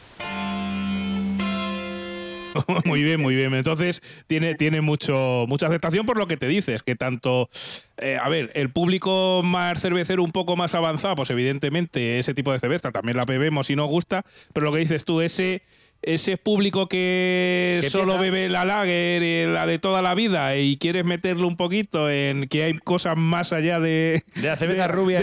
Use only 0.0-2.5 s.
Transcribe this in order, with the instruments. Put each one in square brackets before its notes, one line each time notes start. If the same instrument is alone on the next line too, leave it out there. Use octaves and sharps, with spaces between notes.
[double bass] F2 G3 [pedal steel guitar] F4 [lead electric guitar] A4 D5
[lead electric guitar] F4 C6 [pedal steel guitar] C5 E5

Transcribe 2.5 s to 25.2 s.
muy bien, muy bien. Entonces tiene, tiene mucho, mucha aceptación por lo que te dices, que tanto, eh, a ver, el público más cervecero un poco más avanzado, pues evidentemente ese tipo de cerveza también la bebemos y nos gusta, pero lo que dices tú, ese, ese público que, solo bebe la lager, eh, la de toda la vida, y quieres meterle un poquito en que hay cosas más allá de, De la cerveza rubia de